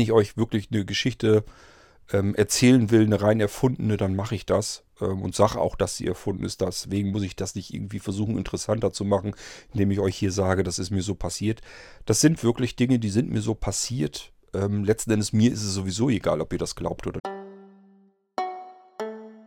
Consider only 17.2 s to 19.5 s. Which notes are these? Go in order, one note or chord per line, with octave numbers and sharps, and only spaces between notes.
G3
F#4
A3